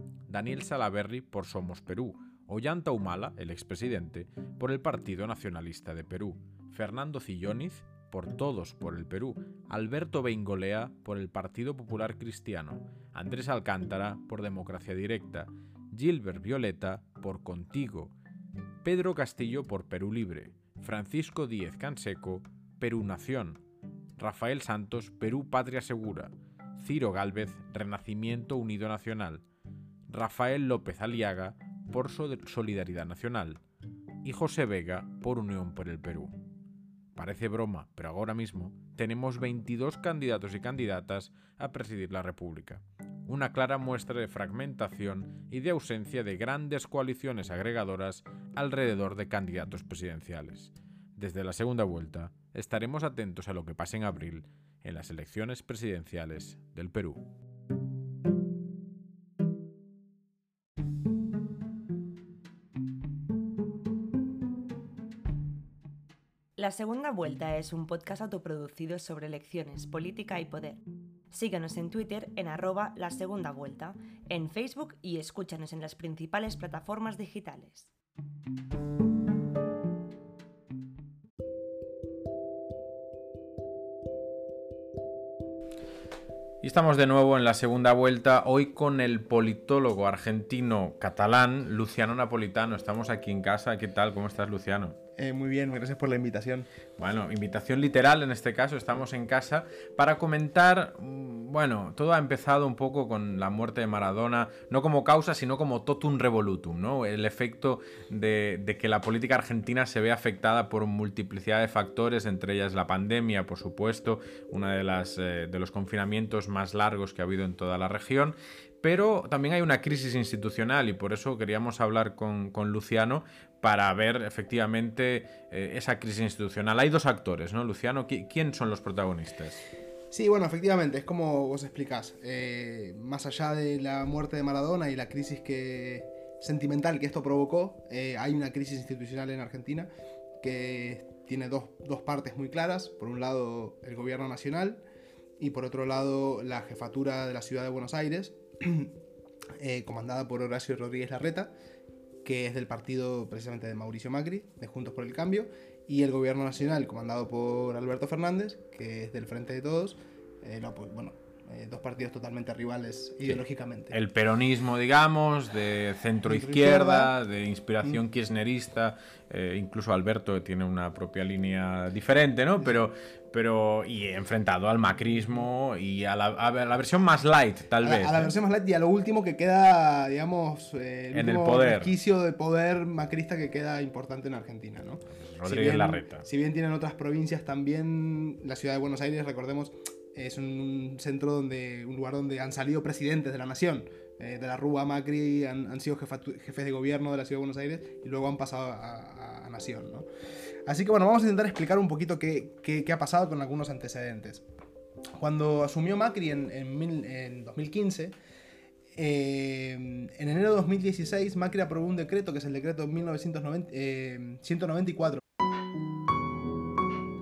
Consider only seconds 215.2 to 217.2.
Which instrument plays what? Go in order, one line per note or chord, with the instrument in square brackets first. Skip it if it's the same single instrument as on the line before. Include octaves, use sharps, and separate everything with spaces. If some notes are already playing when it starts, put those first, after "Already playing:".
[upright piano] F#3 [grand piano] B5
[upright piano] D#3
[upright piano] E1 [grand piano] C#6
[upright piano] E2
[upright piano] F#3 [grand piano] C#6